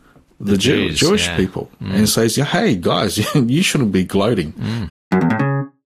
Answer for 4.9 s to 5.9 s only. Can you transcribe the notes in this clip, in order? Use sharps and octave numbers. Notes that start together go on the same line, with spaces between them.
F#2
E2
A2
C#3